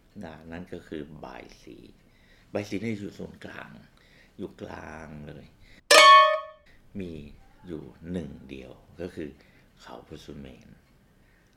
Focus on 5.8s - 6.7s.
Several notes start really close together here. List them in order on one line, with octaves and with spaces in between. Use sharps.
D5 D#5 C#6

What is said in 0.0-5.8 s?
งานนั้นก็คือบายสีบายสีนี่อยู่ศูนย์กลางอยู่กลางเลย